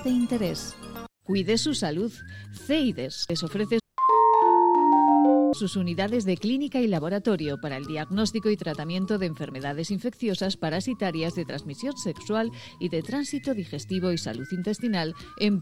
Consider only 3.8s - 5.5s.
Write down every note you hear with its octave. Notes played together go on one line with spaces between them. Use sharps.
C6
A4 A#5
A5
F4 A#5
D4 A#5
G5
D4 F5
C5